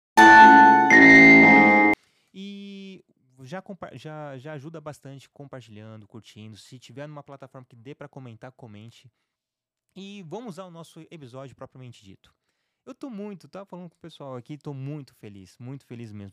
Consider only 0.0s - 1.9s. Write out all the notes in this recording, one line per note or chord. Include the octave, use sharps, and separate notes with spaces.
A2 F#5 A5
C#2
A1 A#6 C7
G#2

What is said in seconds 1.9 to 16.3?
e já, já, já ajuda bastante compartilhando, curtindo. Se tiver numa plataforma que dê para comentar, comente. E vamos ao nosso episódio propriamente dito. Eu tô muito, tava falando com o pessoal aqui, tô muito feliz, muito feliz mesmo.